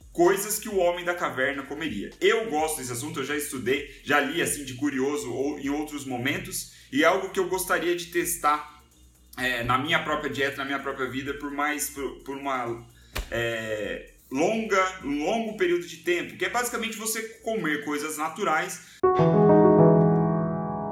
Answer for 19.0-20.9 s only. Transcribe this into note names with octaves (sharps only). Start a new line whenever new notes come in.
F#4
E3
G#3
D#4
F#4
E3